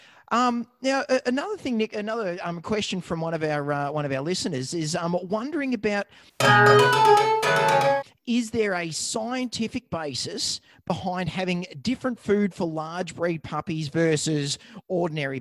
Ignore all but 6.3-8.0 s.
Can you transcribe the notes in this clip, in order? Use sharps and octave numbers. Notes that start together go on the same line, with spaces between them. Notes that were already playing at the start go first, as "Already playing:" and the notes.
B2 G#3 D#5
D#5
B4
A4
G#4
A4
D#3 F#3 A3 B4
A4
C#4
C#4